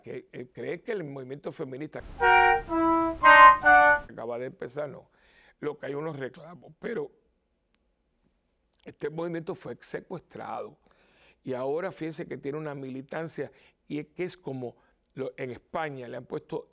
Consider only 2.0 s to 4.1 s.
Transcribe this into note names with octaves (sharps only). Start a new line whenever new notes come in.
F#4 A#4 G5
E4
D4 D#4 C6
D4 F#5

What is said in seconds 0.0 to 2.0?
que eh, cree que el movimiento feminista